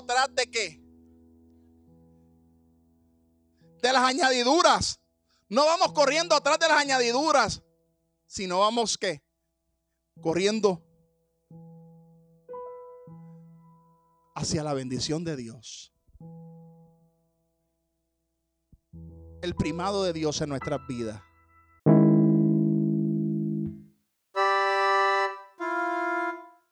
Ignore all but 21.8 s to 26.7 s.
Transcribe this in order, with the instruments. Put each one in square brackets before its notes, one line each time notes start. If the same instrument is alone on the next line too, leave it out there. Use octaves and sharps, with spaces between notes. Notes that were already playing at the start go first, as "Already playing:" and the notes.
[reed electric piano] D#3 G#3 C#4 E4
[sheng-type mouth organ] G4 D5 B5 E6
E4 F4 F5